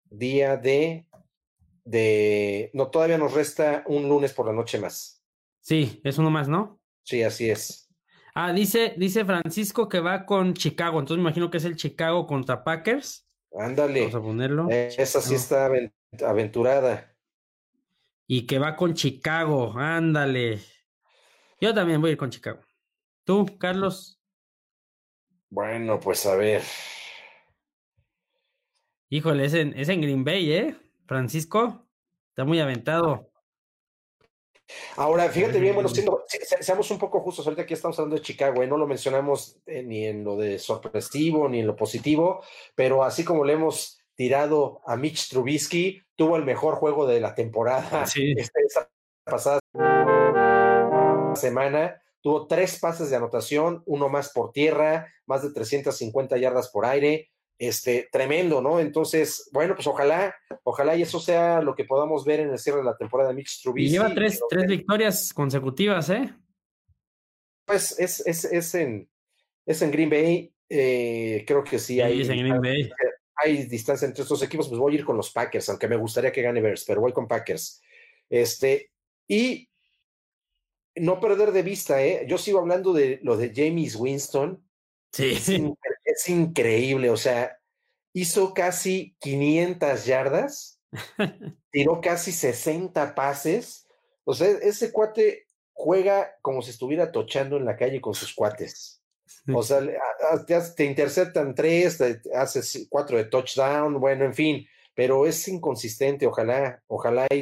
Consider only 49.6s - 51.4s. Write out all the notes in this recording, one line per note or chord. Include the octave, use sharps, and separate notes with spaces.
C3 D#3 A#3 G4 A#4
A4 C5
A#2 G3 A#3 G4 A#4
C3 D#3 G3 D#4 G4